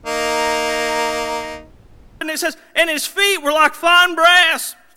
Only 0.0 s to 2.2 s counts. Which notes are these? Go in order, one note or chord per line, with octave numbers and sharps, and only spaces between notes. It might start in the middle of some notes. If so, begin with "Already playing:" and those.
A#3 D#4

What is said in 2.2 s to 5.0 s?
And it says, and his feet were like fine brass.